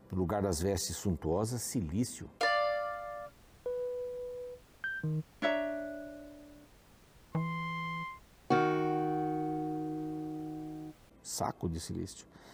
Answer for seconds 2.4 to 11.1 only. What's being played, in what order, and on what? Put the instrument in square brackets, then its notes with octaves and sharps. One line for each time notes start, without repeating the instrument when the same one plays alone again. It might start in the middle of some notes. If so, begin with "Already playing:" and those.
[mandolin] D5 F5
[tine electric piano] B4
G6
D#3
[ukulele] D4 C#5 E5 A#5
[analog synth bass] E3 [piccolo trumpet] C6
[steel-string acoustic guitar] D#3 F#4